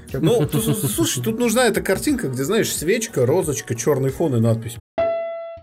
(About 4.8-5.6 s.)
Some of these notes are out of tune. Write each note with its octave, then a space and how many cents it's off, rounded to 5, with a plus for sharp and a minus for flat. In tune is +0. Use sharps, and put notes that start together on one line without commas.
E5 +20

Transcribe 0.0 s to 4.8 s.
Ну, тут, слушай, тут нужна эта картинка, где, знаешь, свечка, розочка, черный фон и надпись